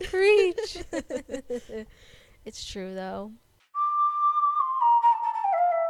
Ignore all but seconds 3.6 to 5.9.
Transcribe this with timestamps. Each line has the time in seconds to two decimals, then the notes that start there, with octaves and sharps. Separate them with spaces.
3.75 D6
4.60 C6
4.80 A#5
5.01 A#5
5.12 A5
5.22 A5
5.33 A5
5.44 G5
5.52 E5
5.57 F5
5.71 E5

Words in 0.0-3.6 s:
Preach. it's true though.